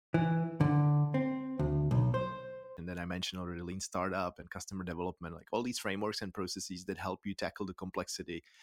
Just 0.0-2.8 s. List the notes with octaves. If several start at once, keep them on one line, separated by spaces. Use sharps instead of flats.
E3
D3
C4
D2
B1
C5